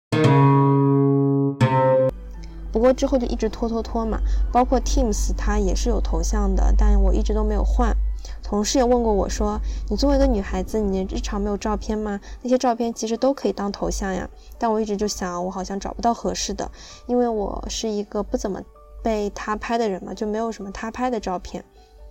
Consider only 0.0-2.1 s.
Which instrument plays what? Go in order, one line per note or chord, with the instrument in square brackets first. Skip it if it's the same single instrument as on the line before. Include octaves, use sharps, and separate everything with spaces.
[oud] D#3
C#3
C3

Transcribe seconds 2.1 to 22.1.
不过之后就一直拖拖拖嘛，包括 Teams 它也是有头像的，但我一直都没有换。同事也问过我说：“你作为一个女孩子，你日常没有照片吗？那些照片其实都可以当头像呀。”但我一直就想，我好像找不到合适的，因为我是一个不怎么被他拍的人嘛，就没有什么他拍的照片。